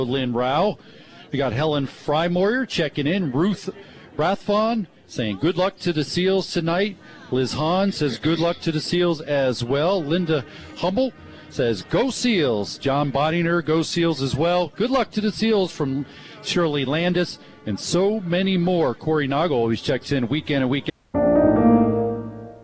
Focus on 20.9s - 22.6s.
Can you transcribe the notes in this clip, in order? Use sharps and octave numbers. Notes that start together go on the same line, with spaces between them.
A#1 D4
D#4
A2
A#3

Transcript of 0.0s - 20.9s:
Lynn Rao. We got Helen Frymoyer checking in, Ruth Rathfon saying good luck to the Seals tonight. Liz Hahn says good luck to the Seals as well. Linda Humble says go Seals. John Bodinger, go Seals as well. Good luck to the Seals from Shirley Landis and so many more. Corey Nago always checks in week in and week